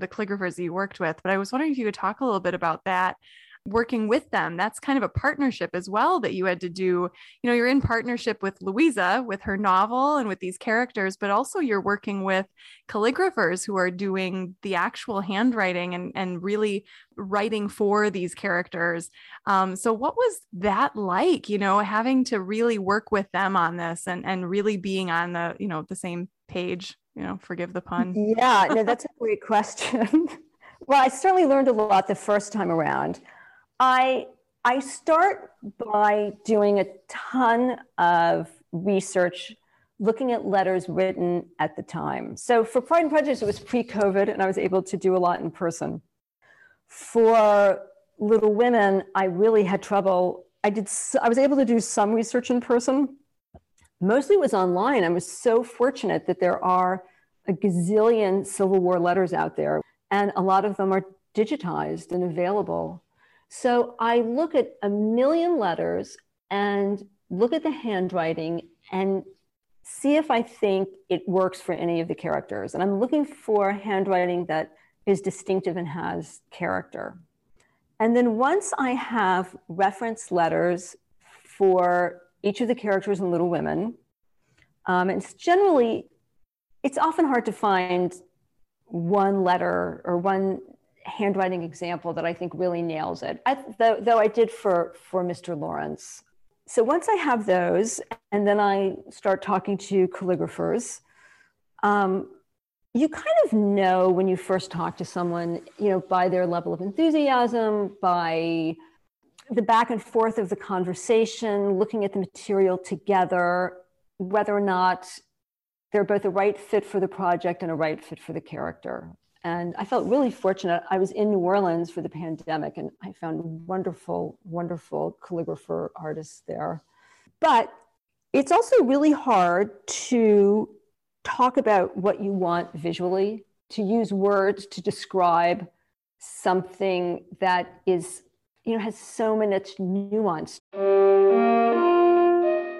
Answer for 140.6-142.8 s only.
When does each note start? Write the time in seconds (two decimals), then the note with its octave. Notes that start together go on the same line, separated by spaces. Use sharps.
140.76 G3
141.33 A#3
141.75 F4
142.44 D#5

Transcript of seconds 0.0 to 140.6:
the calligraphers that you worked with. But I was wondering if you could talk a little bit about that working with them. That's kind of a partnership as well that you had to do. You know, you're in partnership with Louisa with her novel and with these characters, but also you're working with calligraphers who are doing the actual handwriting and, and really writing for these characters. Um, so what was that like, you know, having to really work with them on this and, and really being on the, you know, the same page, you know, forgive the pun. Yeah, no, that's a great question. well, I certainly learned a lot the first time around. I I start by doing a ton of research looking at letters written at the time. So for Pride and Prejudice, it was pre-COVID, and I was able to do a lot in person. For Little Women, I really had trouble. I did. I was able to do some research in person. Mostly it was online. I was so fortunate that there are a gazillion Civil War letters out there, and a lot of them are digitized and available. So I look at a million letters and look at the handwriting and see if I think it works for any of the characters. And I'm looking for handwriting that is distinctive and has character. And then once I have reference letters for each of the characters in Little Women, um, it's generally, it's often hard to find one letter or one handwriting example that I think really nails it. I, though, though I did for for Mr. Lawrence. So once I have those, and then I start talking to calligraphers, um, you kind of know when you first talk to someone, you know, by their level of enthusiasm, by the back and forth of the conversation, looking at the material together, whether or not they're both a right fit for the project and a right fit for the character. And I felt really fortunate. I was in New Orleans for the pandemic and I found wonderful, wonderful calligrapher artists there. But it's also really hard to talk about what you want visually, to use words to describe something that is, you know, has so much nuance